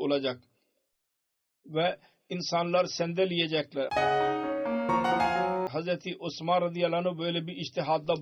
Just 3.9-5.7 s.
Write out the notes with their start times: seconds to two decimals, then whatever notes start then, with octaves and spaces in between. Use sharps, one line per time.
3.91 G#5
3.96 C#3 D#5 F#5
4.20 D#4
4.43 C#4
4.65 A#3
4.89 F3 A#5 C#6
5.04 F#5 A#5
5.12 F3
5.20 F5 G#5
5.35 F#3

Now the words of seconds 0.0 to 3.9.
olacak. Ve insanlar sendeleyecekler.